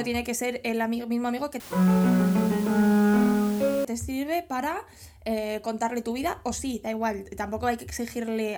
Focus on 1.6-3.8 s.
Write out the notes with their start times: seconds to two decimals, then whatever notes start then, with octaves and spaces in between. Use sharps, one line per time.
1.73 F#3 B4
1.88 A4
2.04 B3
2.19 G#3
2.35 A3
2.50 G#3
2.66 G#3 A3
3.14 B3
3.60 C#4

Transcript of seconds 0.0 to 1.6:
tiene que ser el amigo, mismo amigo que